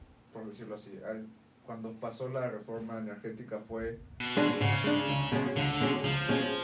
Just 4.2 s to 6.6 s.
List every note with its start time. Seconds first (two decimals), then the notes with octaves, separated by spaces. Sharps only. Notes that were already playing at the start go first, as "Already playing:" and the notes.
Already playing: B2
4.37 G#3 D4
4.61 G#2 C#3
4.84 G#3 D4
5.09 C#2
5.32 B2 G#3 C#4 G#4
5.56 C#2 D3
5.80 B2 G#3 C#4 G#4
6.04 C#2 F3
6.29 B2 G#3 C#4 G#4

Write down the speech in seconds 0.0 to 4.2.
por decirlo así. Al- Cuando pasó la reforma energética fue